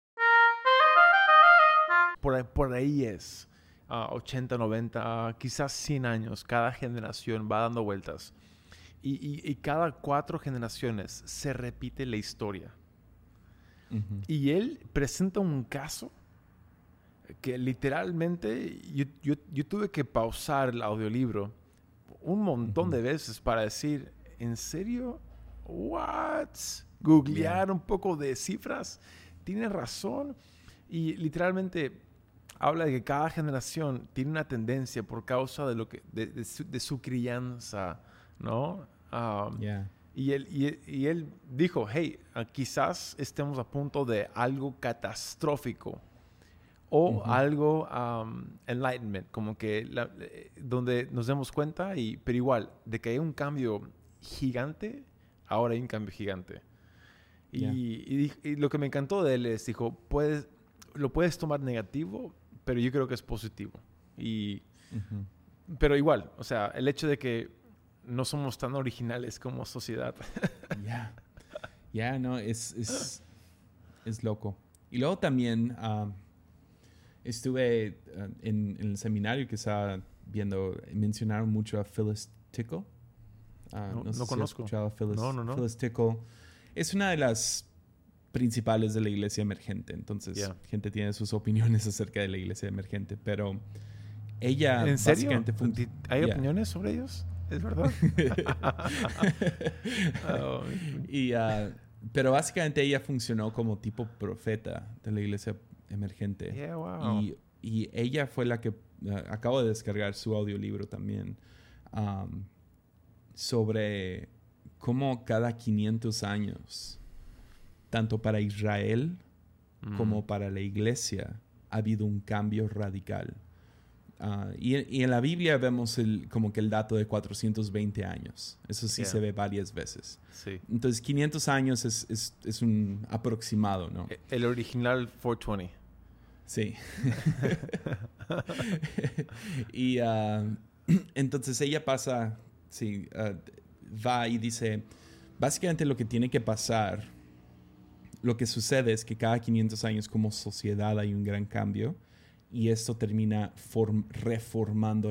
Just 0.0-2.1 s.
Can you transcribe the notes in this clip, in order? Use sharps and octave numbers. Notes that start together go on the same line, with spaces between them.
A#4
C5
D#5
F5
G5
D#5
F5
D#5
F4